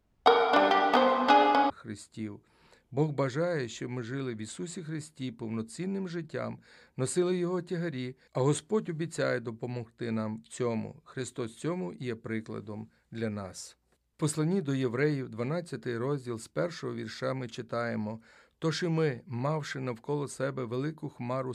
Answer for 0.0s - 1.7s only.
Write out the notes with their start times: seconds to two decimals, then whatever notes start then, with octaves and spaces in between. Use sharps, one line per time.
0.26 A#4 F#5
0.53 G3 D4
0.71 G4
0.94 B3 A#4 C5
1.28 D4 G#4
1.55 C#4